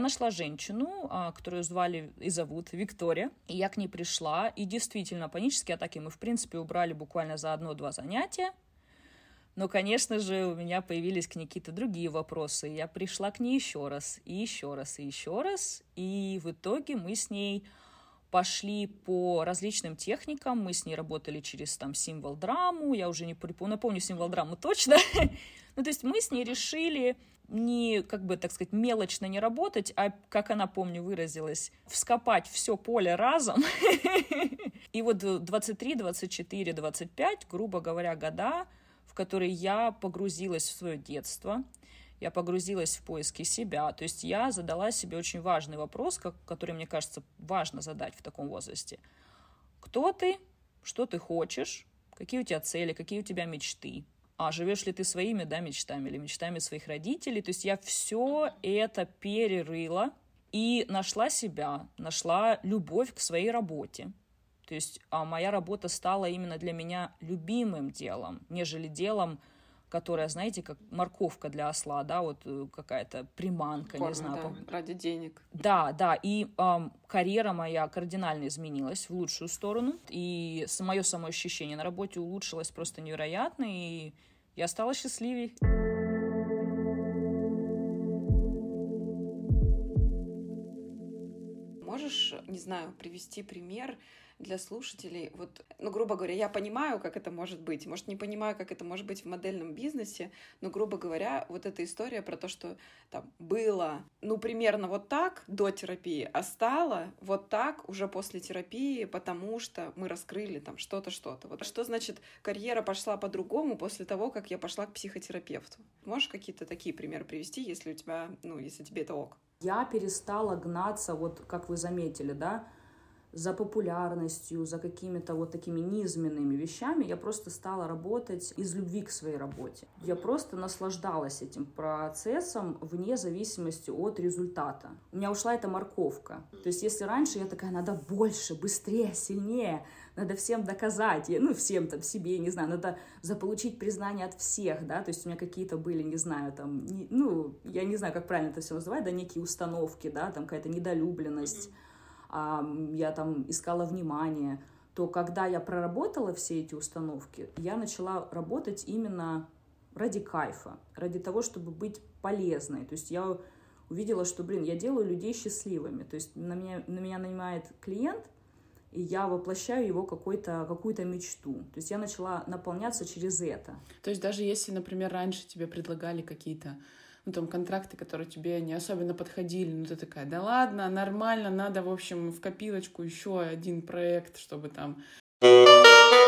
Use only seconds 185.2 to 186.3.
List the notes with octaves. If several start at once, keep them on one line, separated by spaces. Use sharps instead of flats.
B2
D5
A#4
B3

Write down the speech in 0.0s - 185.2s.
нашла женщину, а, которую звали и зовут Виктория, и я к ней пришла, и действительно, панические атаки мы, в принципе, убрали буквально за одно-два занятия, но, конечно же, у меня появились к ней какие-то другие вопросы. Я пришла к ней еще раз, и еще раз, и еще раз, и в итоге мы с ней пошли по различным техникам, мы с ней работали через там символ драму, я уже не напомню символ драму точно, ну то есть мы с ней решили не, как бы, так сказать, мелочно не работать, а, как она, помню, выразилась, вскопать все поле разом. И вот 23, 24, 25, грубо говоря, года, в которые я погрузилась в свое детство, я погрузилась в поиски себя. То есть я задала себе очень важный вопрос, который, мне кажется, важно задать в таком возрасте. Кто ты? Что ты хочешь? Какие у тебя цели? Какие у тебя мечты? а живешь ли ты своими да, мечтами или мечтами своих родителей. То есть я все это перерыла и нашла себя, нашла любовь к своей работе. То есть а моя работа стала именно для меня любимым делом, нежели делом, которое, знаете, как морковка для осла, да, вот э, какая-то приманка, Форма, не знаю. Да, ради денег. Да, да, и эм, карьера моя кардинально изменилась в лучшую сторону, и мое самоощущение на работе улучшилось просто невероятно, и я стала счастливей. Можешь, не знаю, привести пример для слушателей, вот, ну, грубо говоря, я понимаю, как это может быть, может, не понимаю, как это может быть в модельном бизнесе, но, грубо говоря, вот эта история про то, что там было, ну, примерно вот так до терапии, а стало вот так уже после терапии, потому что мы раскрыли там что-то, что-то. Вот что значит карьера пошла по-другому после того, как я пошла к психотерапевту? Можешь какие-то такие примеры привести, если у тебя, ну, если тебе это ок? Я перестала гнаться, вот как вы заметили, да, за популярностью, за какими-то вот такими низменными вещами. Я просто стала работать из любви к своей работе. Я просто наслаждалась этим процессом вне зависимости от результата. У меня ушла эта морковка. То есть если раньше я такая, надо больше, быстрее, сильнее, надо всем доказать, ну, всем там себе, не знаю, надо заполучить признание от всех, да, то есть у меня какие-то были, не знаю, там, не, ну, я не знаю, как правильно это все называть, да, некие установки, да, там какая-то недолюбленность, я там искала внимание, то когда я проработала все эти установки, я начала работать именно ради кайфа, ради того, чтобы быть полезной. То есть я увидела, что, блин, я делаю людей счастливыми. То есть на меня, на меня нанимает клиент, и я воплощаю его какой-то, какую-то мечту. То есть я начала наполняться через это. То есть даже если, например, раньше тебе предлагали какие-то ну, там, контракты, которые тебе не особенно подходили, ну, ты такая, да ладно, нормально, надо, в общем, в копилочку еще один проект, чтобы там